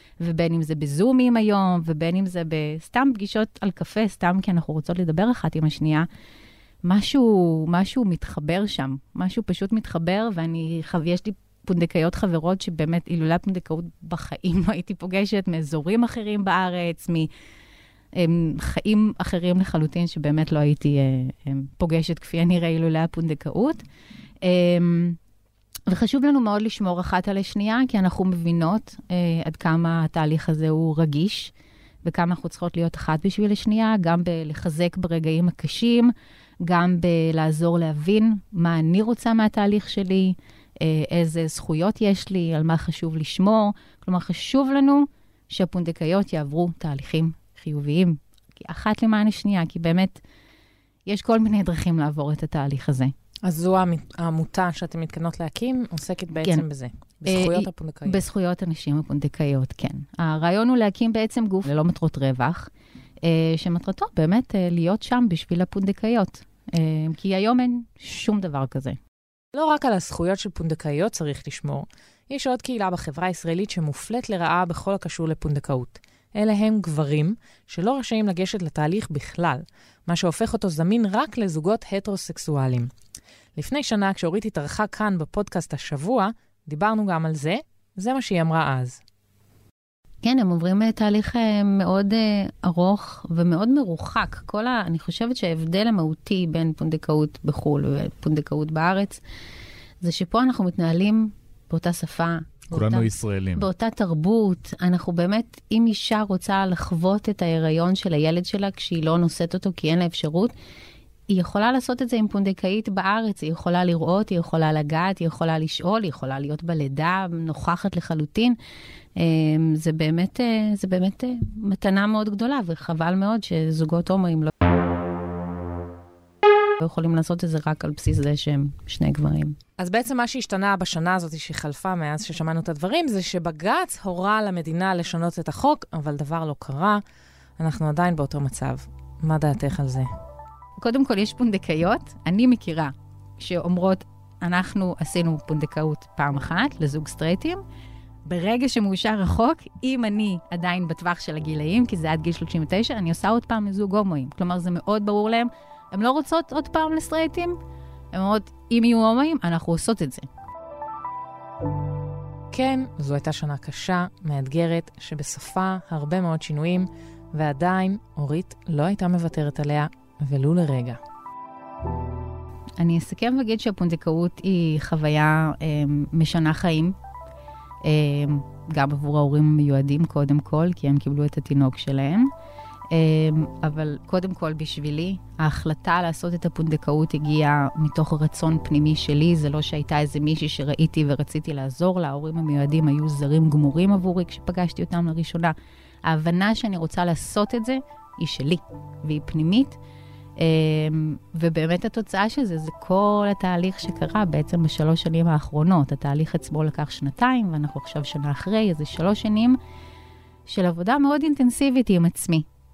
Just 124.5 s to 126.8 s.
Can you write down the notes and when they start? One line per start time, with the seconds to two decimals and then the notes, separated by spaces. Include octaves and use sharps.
124.61 F2
126.43 G#4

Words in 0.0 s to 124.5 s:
ובין אם זה בזומים היום, ובין אם זה בסתם פגישות על קפה, סתם כי אנחנו רוצות לדבר אחת עם השנייה, משהו, משהו מתחבר שם, משהו פשוט מתחבר, ואני, יש לי פונדקאיות חברות שבאמת, אילולא הפונדקאות בחיים לא הייתי פוגשת, מאזורים אחרים בארץ, מחיים אחרים לחלוטין, שבאמת לא הייתי אה, פוגשת כפי הנראה אילולא הפונדקאות. וחשוב לנו מאוד לשמור אחת על השנייה, כי אנחנו מבינות אה, עד כמה התהליך הזה הוא רגיש, וכמה אנחנו צריכות להיות אחת בשביל השנייה, גם בלחזק ברגעים הקשים, גם בלעזור להבין מה אני רוצה מהתהליך שלי, אה, איזה זכויות יש לי, על מה חשוב לשמור. כלומר, חשוב לנו שהפונדקאיות יעברו תהליכים חיוביים, אחת למען השנייה, כי באמת, יש כל מיני דרכים לעבור את התהליך הזה. אז זו העמותה שאתן מתכוונות להקים, עוסקת בעצם כן. בזה, בזכויות הפונדקאיות. בזכויות הנשים הפונדקאיות, כן. הרעיון הוא להקים בעצם גוף ללא מטרות רווח, אה, שמטרתו באמת אה, להיות שם בשביל הפונדקאיות, אה, כי היום אין שום דבר כזה. לא רק על הזכויות של פונדקאיות צריך לשמור, יש עוד קהילה בחברה הישראלית שמופלית לרעה בכל הקשור לפונדקאות. אלה הם גברים שלא רשאים לגשת לתהליך בכלל, מה שהופך אותו זמין רק לזוגות הטרוסקסואלים. לפני שנה, כשאורית התארחה כאן בפודקאסט השבוע, דיברנו גם על זה, זה מה שהיא אמרה אז. כן, הם עוברים אה, תהליך אה, מאוד אה, ארוך ומאוד מרוחק. כל ה... אני חושבת שההבדל המהותי בין פונדקאות בחו"ל ופונדקאות בארץ, זה שפה אנחנו מתנהלים באותה שפה. כולנו באותה, ישראלים. באותה תרבות. אנחנו באמת, אם אישה רוצה לחוות את ההיריון של הילד שלה כשהיא לא נושאת אותו כי אין לה אפשרות, היא יכולה לעשות את זה עם פונדקאית בארץ, היא יכולה לראות, היא יכולה לגעת, היא יכולה לשאול, היא יכולה להיות בלידה, נוכחת לחלוטין. אמ, זה באמת, אה, זה באמת אה, מתנה מאוד גדולה, וחבל מאוד שזוגות הומואים לא